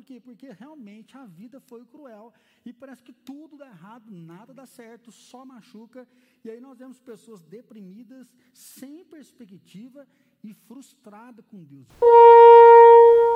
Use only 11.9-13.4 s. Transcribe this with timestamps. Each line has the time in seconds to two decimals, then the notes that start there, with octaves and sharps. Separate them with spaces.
12.04 A#4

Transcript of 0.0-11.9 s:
quê? Porque realmente a vida foi cruel e parece que tudo dá errado, nada dá certo, só machuca. E aí nós vemos pessoas deprimidas, sem perspectiva e frustradas com Deus.